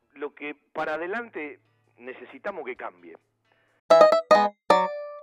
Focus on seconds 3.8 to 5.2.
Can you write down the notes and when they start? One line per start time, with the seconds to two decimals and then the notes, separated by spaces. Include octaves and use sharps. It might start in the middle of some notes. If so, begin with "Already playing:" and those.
3.90 E3 E5
4.01 D#5
4.12 E5
4.31 G#3 B3 D#5
4.70 F#3 D5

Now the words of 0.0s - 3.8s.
lo que para adelante necesitamos que cambie.